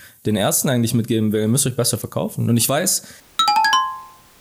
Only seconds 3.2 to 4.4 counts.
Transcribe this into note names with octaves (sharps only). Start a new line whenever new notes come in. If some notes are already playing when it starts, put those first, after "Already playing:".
E6
G#5
A5
G#6
C6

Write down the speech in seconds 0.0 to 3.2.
den ersten eigentlich mitgeben will. Ihr müsst euch besser verkaufen. Und ich weiß,